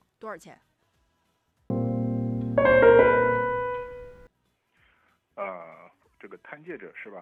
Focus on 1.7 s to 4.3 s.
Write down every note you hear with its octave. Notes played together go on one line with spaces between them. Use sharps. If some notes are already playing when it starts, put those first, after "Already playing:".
Already playing: A#2 G3 C4 C5
C#5
C5
A#4
B4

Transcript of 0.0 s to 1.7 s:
多少钱？